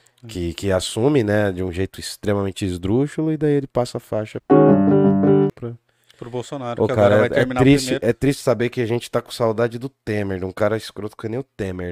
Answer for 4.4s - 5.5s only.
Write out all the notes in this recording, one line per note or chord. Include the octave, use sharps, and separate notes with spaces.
D#3 G#3 C#4 F#4
G2
D3 G3
G2
D3 G3